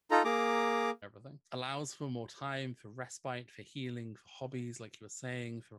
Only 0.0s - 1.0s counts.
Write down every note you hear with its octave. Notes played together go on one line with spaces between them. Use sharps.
D#4 F4 A4 A#5
A#3 G#4 A#5 D6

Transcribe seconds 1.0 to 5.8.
everything. Allows for more time for respite, for healing, for hobbies, like you were saying, for